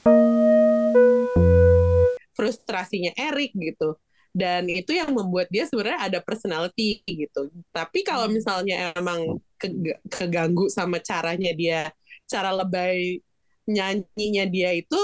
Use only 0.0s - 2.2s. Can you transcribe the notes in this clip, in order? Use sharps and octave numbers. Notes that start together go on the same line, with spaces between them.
A#3 D#5
B4
F2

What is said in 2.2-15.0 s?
frustrasinya Eric gitu dan itu yang membuat dia sebenarnya ada personality gitu tapi kalau misalnya emang ke- keganggu sama caranya dia cara lebay nyanyinya dia itu